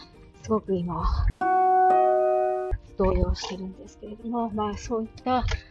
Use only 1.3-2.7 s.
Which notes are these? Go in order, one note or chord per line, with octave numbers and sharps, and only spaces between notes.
F#4
D#5